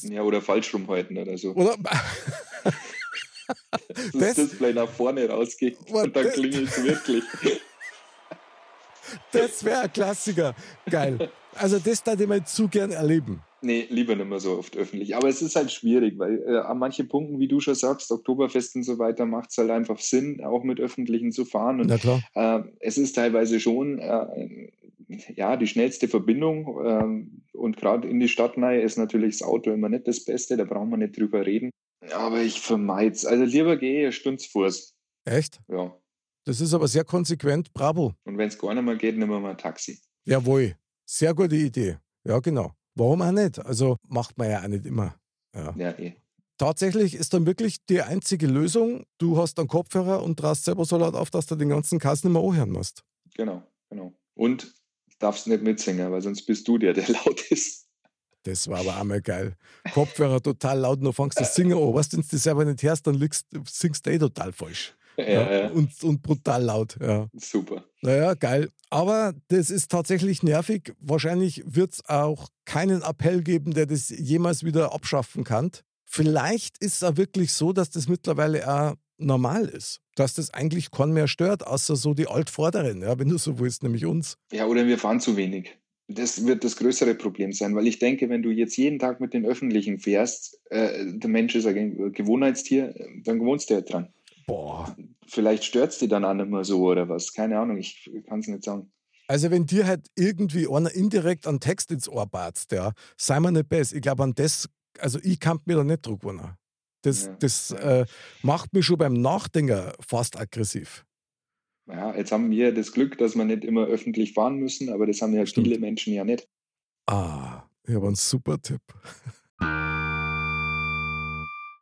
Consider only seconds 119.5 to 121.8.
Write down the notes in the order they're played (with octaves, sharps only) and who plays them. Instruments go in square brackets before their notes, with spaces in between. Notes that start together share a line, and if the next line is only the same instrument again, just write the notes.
[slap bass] D#2 [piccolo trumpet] D6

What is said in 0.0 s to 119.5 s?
Ja, oder falsch rumhalten oder so. Oder, das, das Display nach vorne rausgeht und dann klingelt es wirklich. Das wäre ein Klassiker. Geil. Also das da ich mal zu gern erleben. Nee, lieber nicht mehr so oft öffentlich. Aber es ist halt schwierig, weil äh, an manchen Punkten, wie du schon sagst, Oktoberfest und so weiter, macht es halt einfach Sinn, auch mit Öffentlichen zu fahren. Und Na klar. Äh, es ist teilweise schon äh, ja die schnellste Verbindung. Äh, und gerade in die Stadt rein ist natürlich das Auto immer nicht das Beste, da brauchen wir nicht drüber reden. Aber ich vermeide es. Also lieber gehe ich eine Stunde Fuß. Echt? Ja. Das ist aber sehr konsequent. Bravo. Und wenn es gar nicht mehr geht, nehmen wir mal ein Taxi. Jawohl. Sehr gute Idee. Ja, genau. Warum auch nicht? Also macht man ja auch nicht immer. Ja, ja eh. Tatsächlich ist dann wirklich die einzige Lösung, du hast einen Kopfhörer und drast selber so laut auf, dass du den ganzen Kasten nicht mehr anhören musst. Genau, genau. Und darfst nicht mitsingen, weil sonst bist du der, der laut ist. Das war aber einmal geil. Kopfhörer total laut, nur fangst du das Singen an. Weißt du, wenn du das selber nicht hörst, dann liegst, singst du eh total falsch. Ja, ja. Und, und brutal laut. Ja. Super. Naja, geil. Aber das ist tatsächlich nervig. Wahrscheinlich wird es auch keinen Appell geben, der das jemals wieder abschaffen kann. Vielleicht ist es auch wirklich so, dass das mittlerweile auch normal ist. Dass das eigentlich keinen mehr stört, außer so die Altvorderen, ja, wenn du so willst, nämlich uns. Ja, oder wir fahren zu wenig. Das wird das größere Problem sein, weil ich denke, wenn du jetzt jeden Tag mit den Öffentlichen fährst, äh, der Mensch ist ein Gewohnheitstier, dann gewohnst du ja dran. Boah. Vielleicht stört es dir dann auch nicht mehr so oder was. Keine Ahnung, ich kann es nicht sagen. Also wenn dir halt irgendwie einer indirekt einen Text ins Ohr batzt, ja, sei mir nicht besser. Ich glaube an das, also ich kann mir da nicht drüber gewonnen. Das, ja. das äh, macht mich schon beim Nachdenken fast aggressiv. Ja, jetzt haben wir das Glück, dass wir nicht immer öffentlich fahren müssen, aber das haben ja Stimmt. viele Menschen ja nicht. Ah, ich habe einen super Tipp.